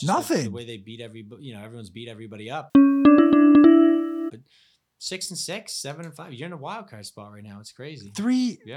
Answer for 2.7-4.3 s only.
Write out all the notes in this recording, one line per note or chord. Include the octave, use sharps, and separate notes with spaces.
C#4
D4
E4
D4
D4
E4